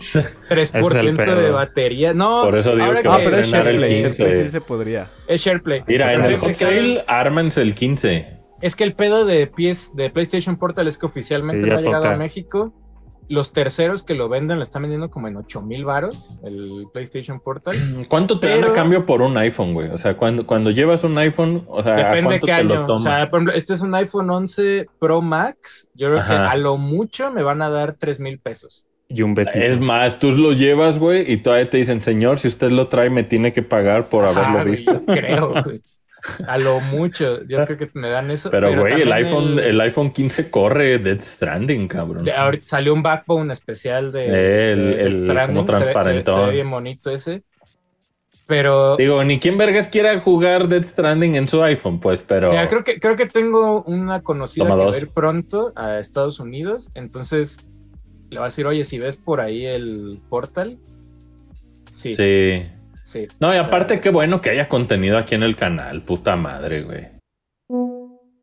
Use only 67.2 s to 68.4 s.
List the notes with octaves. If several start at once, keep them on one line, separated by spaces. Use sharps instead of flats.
B3